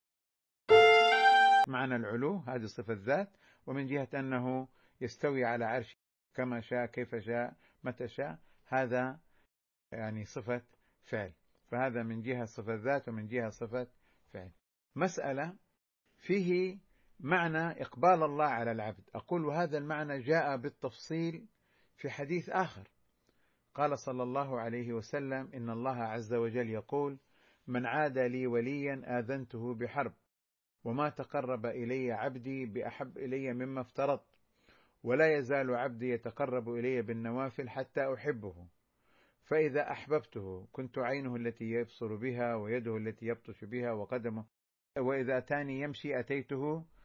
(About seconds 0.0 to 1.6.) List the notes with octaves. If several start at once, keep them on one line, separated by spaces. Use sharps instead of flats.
A4 F5
G5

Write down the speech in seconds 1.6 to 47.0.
معنى العلو هذه صفة ذات. ومن جهة أنه يستوي على عرش كما شاء كيف شاء متى شاء هذا يعني صفة فعل. فهذا من جهة صفة ذات ومن جهة صفة فعل. مسألة فيه معنى إقبال الله على العبد. أقول هذا المعنى جاء بالتفصيل في حديث آخر. قال صلى الله عليه وسلم إن الله عز وجل يقول من عاد لي وليا آذنته بحرب وما تقرب إلي عبدي بأحب إلي مما افترضت ولا يزال عبدي يتقرب إلي بالنوافل حتى أحبه. فإذا أحببته كنت عينه التي يبصر بها ويده التي يبطش بها وقدمه وإذا أتاني يمشي أتيته